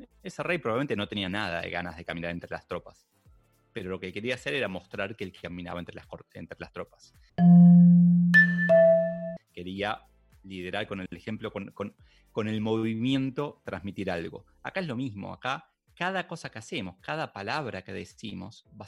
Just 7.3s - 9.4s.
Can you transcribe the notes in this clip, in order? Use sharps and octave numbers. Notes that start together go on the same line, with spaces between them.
F3
A6
E5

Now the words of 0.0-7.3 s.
ese rey probablemente no tenía nada de ganas de caminar entre las tropas. Pero lo que quería hacer era mostrar que él caminaba entre las, entre las tropas.